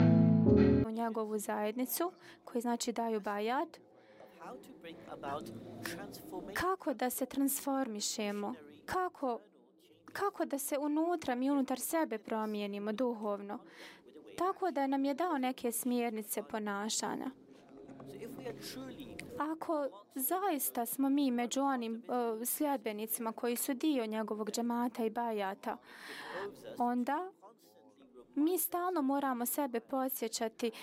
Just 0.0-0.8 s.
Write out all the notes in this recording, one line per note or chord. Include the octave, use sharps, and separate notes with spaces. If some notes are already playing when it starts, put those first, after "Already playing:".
Already playing: A2 E3 B3
E2 B2 G#3 C#4